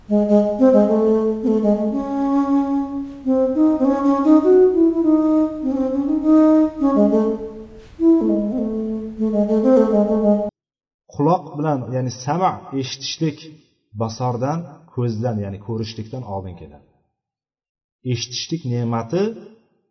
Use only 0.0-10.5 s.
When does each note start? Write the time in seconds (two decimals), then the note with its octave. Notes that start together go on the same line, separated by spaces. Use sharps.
0.09 G#3
0.28 G#3
0.59 C4
0.73 G#3
0.88 A3
1.43 C4
1.47 A3
1.63 G#3
1.77 A3
1.91 C#4
3.25 C4
3.55 D#4
3.79 C4
3.85 C#4
4.04 C#4
4.24 D#4
4.44 F#4
4.74 E4
4.93 E4
5.03 D#4
5.62 C4
5.72 C#4
5.77 C4
5.93 C#4
6.07 D#4
6.22 D#4
6.80 C#4
6.96 G#3
7.11 A3
7.99 E4
8.21 A3
8.29 G#3
8.52 C4
8.58 A3
9.18 A3
9.32 G#3
9.48 A3
9.63 C4
9.77 A3
9.92 G#3
10.07 A3
10.22 G#3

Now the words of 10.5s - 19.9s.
quloq bilan ya'ni sama eshitishlik basordan ko'zdan ya'ni ko'rishlikdan oldin keladi. Eshitishlik ne'mati